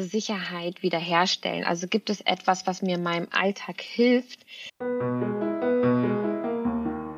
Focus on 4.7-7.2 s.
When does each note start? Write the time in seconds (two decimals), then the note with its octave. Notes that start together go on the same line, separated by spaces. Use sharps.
4.80 B3
5.00 B2
5.21 G#3
5.41 E4
5.62 B3
5.83 B2
6.03 G#3
6.24 E4
6.44 A#3
6.65 D#2
6.85 D#3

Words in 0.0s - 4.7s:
Sicherheit wiederherstellen. Also gibt es etwas, was mir in meinem Alltag hilft,